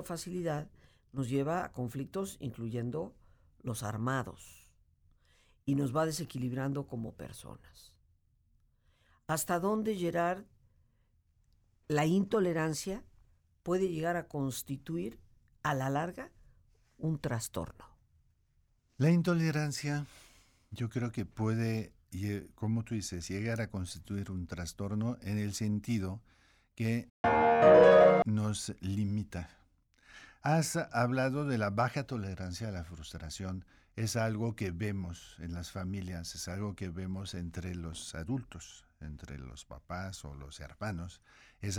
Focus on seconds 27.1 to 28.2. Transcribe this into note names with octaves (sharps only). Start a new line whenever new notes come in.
D#2 F5
D#3 F#3 D#5
B4
C#5
D#5
F5